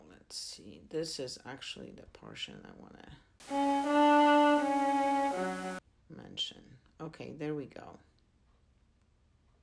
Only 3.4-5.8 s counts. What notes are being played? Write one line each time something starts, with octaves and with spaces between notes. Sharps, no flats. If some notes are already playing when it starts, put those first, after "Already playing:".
C#4
D4
C#4
F#3